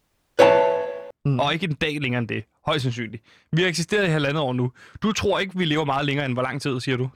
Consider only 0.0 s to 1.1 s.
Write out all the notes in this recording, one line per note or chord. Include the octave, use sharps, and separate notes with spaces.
B4 C#5 E5 G5 A5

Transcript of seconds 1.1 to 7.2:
Mm. Og ikke en dag længere end det. Højst sandsynligt. Vi har eksisteret i halvandet år nu. Du tror ikke, vi lever meget længere end hvor lang tid, siger du?